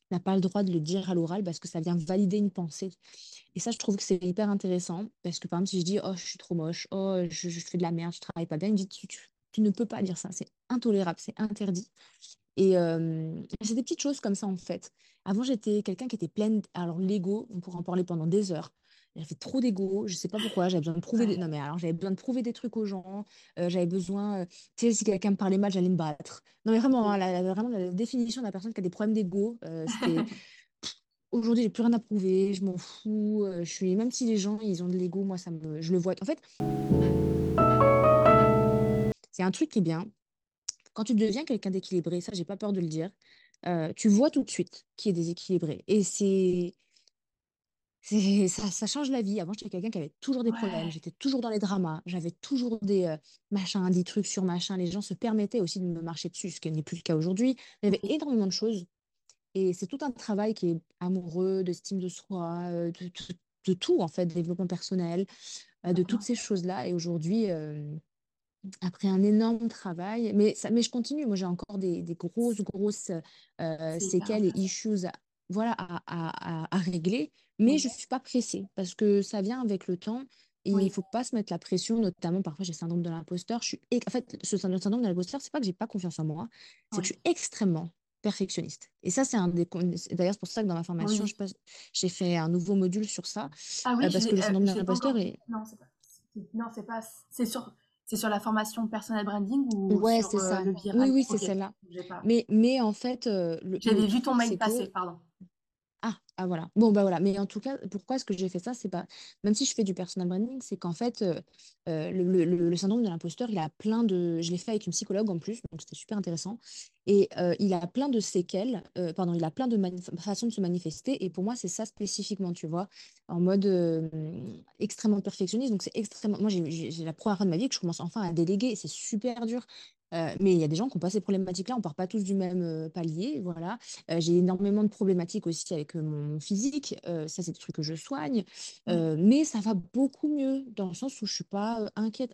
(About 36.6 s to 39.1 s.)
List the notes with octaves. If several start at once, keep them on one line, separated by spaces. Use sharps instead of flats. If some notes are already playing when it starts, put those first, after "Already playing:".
Already playing: C#3 E3 G#3 D#4 F#5
E2 C#3 F#3 A3 E4
B2 A3 D#4 E5 E6
C#5 C#6
D#5 D#6
D#6
C#2 B2 A3 D#4 E5 E6